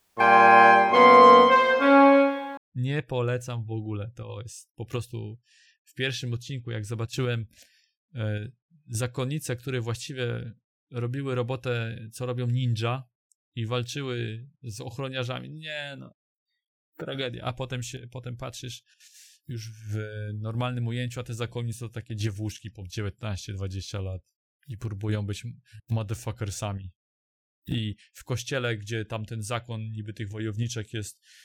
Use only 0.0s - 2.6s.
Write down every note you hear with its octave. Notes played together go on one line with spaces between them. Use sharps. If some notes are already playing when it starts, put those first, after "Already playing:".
A#2 G3 G5 G#5 C6
F#2 A#3 B3 C6
C5
C#4